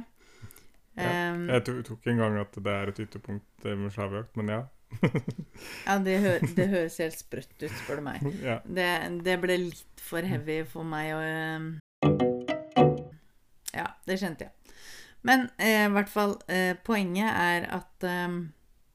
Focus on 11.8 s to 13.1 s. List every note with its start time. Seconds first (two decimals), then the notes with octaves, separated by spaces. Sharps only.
12.03 D2 G2
12.20 B2
12.49 D#4 E5
12.77 D2 A#2 F#3 B3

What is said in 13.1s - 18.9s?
Ja, det kjente jeg. Men eh, i hvert fall, eh, poenget er at eh,